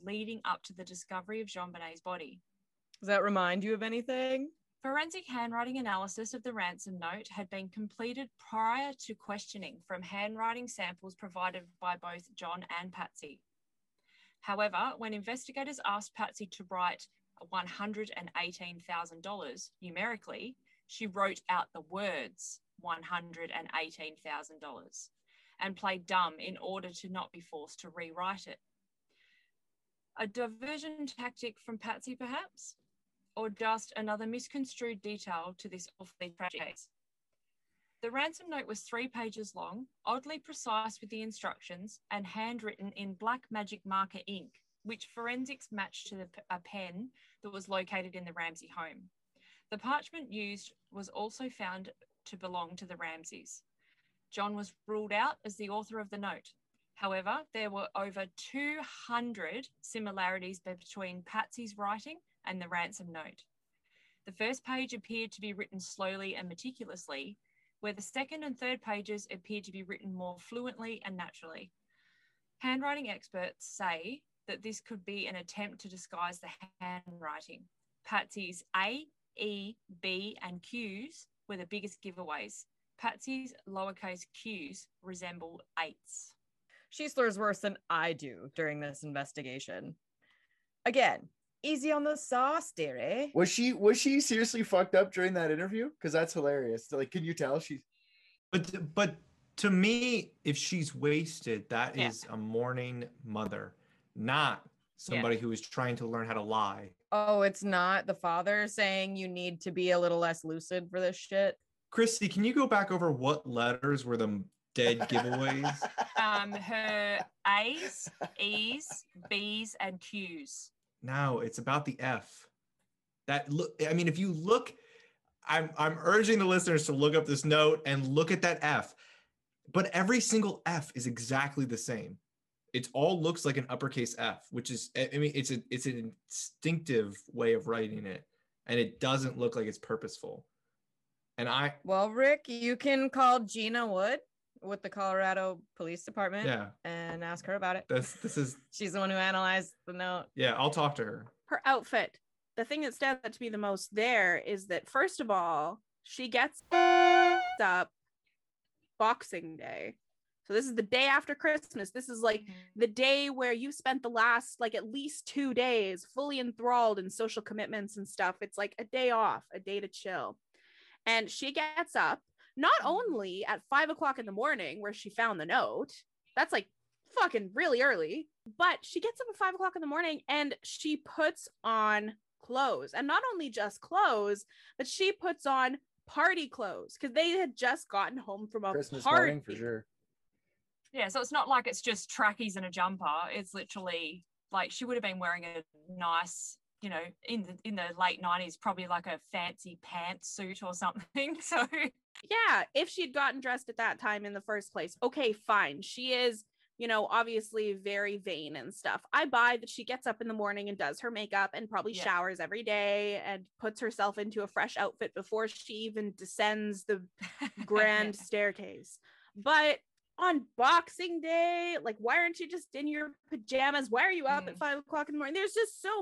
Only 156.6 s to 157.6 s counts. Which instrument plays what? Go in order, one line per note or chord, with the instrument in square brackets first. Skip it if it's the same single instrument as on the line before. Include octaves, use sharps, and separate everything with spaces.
[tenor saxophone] F4 [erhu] F#5